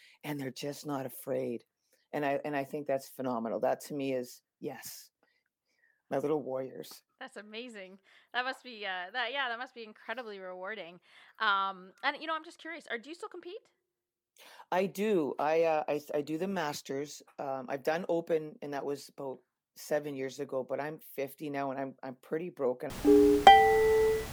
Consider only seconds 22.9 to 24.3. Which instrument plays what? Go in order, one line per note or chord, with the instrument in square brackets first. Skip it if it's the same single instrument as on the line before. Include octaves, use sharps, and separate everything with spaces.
[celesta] D4 G#4
[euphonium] A4 [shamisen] G5 [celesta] B6